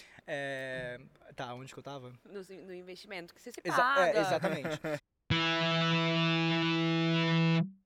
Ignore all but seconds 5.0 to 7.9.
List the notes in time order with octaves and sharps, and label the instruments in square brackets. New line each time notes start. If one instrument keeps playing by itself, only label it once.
[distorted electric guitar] E3 E4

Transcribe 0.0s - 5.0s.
É, Tá, onde que eu tava? no, no investimento que você se Exa- paga. é, exatamente.